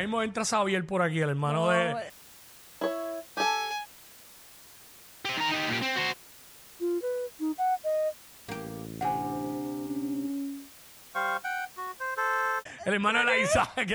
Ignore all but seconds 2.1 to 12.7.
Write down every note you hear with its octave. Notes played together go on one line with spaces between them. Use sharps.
E4 C#5
G4 A4 G#5
C4 G4
D#3 A#5
D#4 G4
A#2 G4
C4
F#4 C5
F4
B4
D#4
F#5
D#5
A1 A#3 G4
D2 C3 F#5 G#5
C#4
G3 C5 F5 C#6
F#5 G5
F#4
C5
A4 C5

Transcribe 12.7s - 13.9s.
el hermano de la Isa que